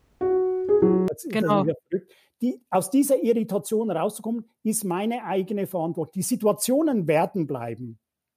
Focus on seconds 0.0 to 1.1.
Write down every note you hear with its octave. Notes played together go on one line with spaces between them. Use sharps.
F#4
G#4
F#3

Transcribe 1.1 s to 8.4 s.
genau. Die, aus dieser Irritation rauszukommen, ist meine eigene Verantwortung. Die Situationen werden bleiben.